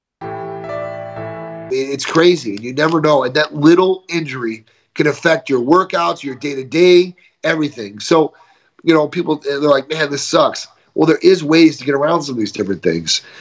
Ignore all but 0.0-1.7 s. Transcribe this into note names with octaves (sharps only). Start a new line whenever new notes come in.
A2 E3 G4
E5
D5
A2 E3 E5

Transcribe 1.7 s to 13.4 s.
It's crazy. You never know. And that little injury can affect your workouts, your day to day, everything. So, you know, people, they're like, man, this sucks. Well, there is ways to get around some of these different things.